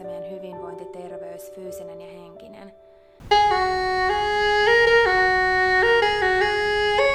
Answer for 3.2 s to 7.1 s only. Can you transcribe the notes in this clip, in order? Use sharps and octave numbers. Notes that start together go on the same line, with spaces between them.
G#4
F#4
G#4
A#4
A#4
F#4
A#4
G#4
F#4
G#4
C#5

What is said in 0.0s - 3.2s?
meidän hyvinvointi, terveys, fyysinen ja henkinen.